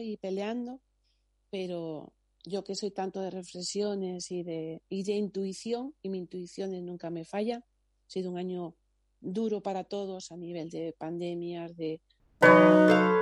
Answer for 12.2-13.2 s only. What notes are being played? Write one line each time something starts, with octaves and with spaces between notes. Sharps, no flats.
E3 F#3 D4 D#4 B4 C#5 D#5
A4 C5 F5